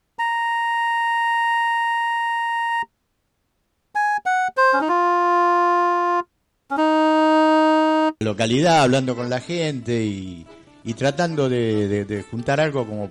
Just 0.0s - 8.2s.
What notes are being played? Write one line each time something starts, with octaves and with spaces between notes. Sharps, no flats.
A#5
G#5
F#5
C5
C#4
D#4
F4
C#4
D#4